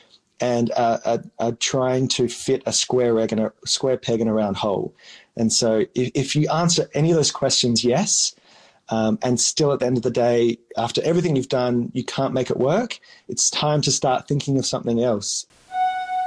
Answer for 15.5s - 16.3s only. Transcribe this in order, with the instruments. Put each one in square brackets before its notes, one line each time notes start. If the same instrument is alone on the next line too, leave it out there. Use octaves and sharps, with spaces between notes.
[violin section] F#5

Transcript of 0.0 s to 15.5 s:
and are, are, trying to fit a square a square peg in a round hole. And so, if, if you answer any of those questions, yes, um, and still at the end of the day, after everything you've done, you can't make it work. It's time to start thinking of something else.